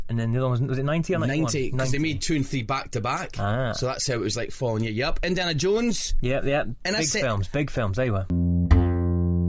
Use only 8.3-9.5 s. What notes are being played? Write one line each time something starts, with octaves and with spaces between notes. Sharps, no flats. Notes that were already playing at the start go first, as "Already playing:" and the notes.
Already playing: F2
F2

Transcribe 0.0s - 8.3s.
And then the other one was, was it 90 or 91? 90 because they made two and three back to back. Ah. So that's how it was like following you. Yep. Indiana Jones. Yep, yep. And I big said- films, big films, they were.